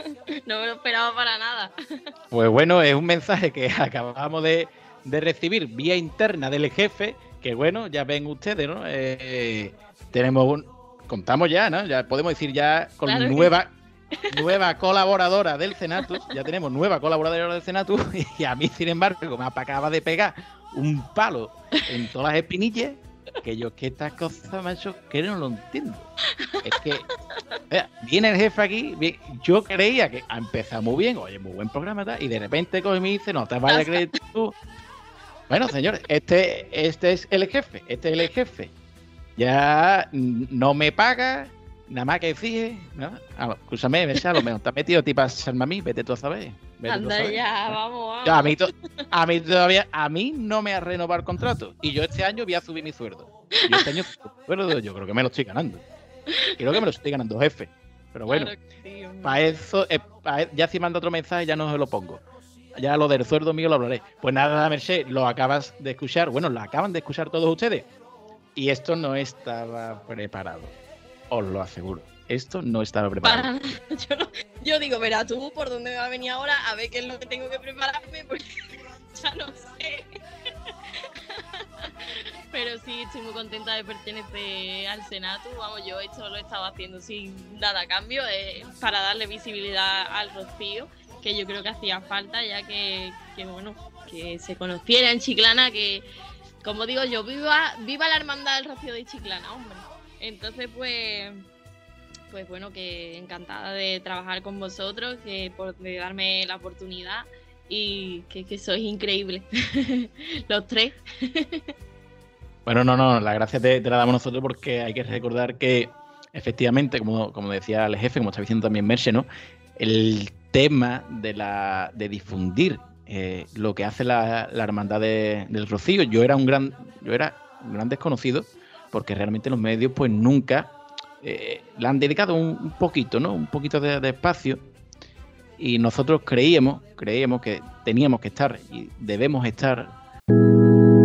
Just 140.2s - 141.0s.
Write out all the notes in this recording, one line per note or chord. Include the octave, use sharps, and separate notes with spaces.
A#2 G3 B3 E4 G#4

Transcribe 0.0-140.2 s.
no me lo esperaba para nada. Pues bueno, es un mensaje que acabamos de, de recibir vía interna del jefe, que bueno, ya ven ustedes, ¿no? Eh, tenemos un... Contamos ya, ¿no? Ya podemos decir ya con Claro nueva nueva colaboradora del Senatus, ya tenemos nueva colaboradora del Senatus y a mí, sin embargo, me acaba de pegar un palo en todas las espinillas que yo que estas cosas, macho, que no lo entiendo. Es que Mira, viene el jefe aquí, yo creía que ha empezado muy bien, oye, muy buen programa, tal, y de repente coge y me dice, no te vayas a creer tú. Bueno, señores, este, este es el jefe, este es el jefe. Ya mm, no me paga, nada más que exige, ¿no? Ah, escúchame, a lo mejor te has metido tipo a mí, vete tú a saber. vete tú a Anda saber. ya, vamos, a, mí a mí todavía, a mí no me ha renovado el contrato. Y yo este año voy a subir mi sueldo. Yo este año sueldo, yo creo que me lo estoy ganando. Creo que me lo estoy ganando, jefe. Pero bueno, Claro sí, para eso, eh, pa' e- ya si manda otro mensaje ya no se lo pongo. Ya lo del sueldo mío lo hablaré. Pues nada, Merced, lo acabas de escuchar. Bueno, lo acaban de escuchar todos ustedes. Y esto no estaba preparado. Os lo aseguro. Esto no estaba preparado. Yo, digo, verá tú por dónde me va a venir ahora, a ver qué es lo que tengo que prepararme, porque ya no sé. Pero sí, estoy muy contenta de pertenecer al Senatu. Vamos, yo esto lo estaba haciendo sin nada a cambio, eh, para darle visibilidad al Rocío, que yo creo que hacía falta, ya que, que, bueno, que se conociera en Chiclana, que, como digo yo, viva, viva la hermandad del Rocío de Chiclana, hombre. Entonces, pues, pues bueno, que encantada de trabajar con vosotros, que por de darme la oportunidad y que, sois increíbles, los tres. Bueno, no, no, la gracia te, te la damos nosotros porque hay que recordar que efectivamente, como, como decía el jefe, como está diciendo también Merche, ¿no? El tema de la de difundir eh, lo que hace la, la hermandad de- del Rocío. Yo era un gran, yo era un gran desconocido, porque realmente los medios, pues nunca eh, le han dedicado un, poquito, ¿no? Un poquito de, espacio. Y nosotros creíamos, creíamos que teníamos que estar y debemos estar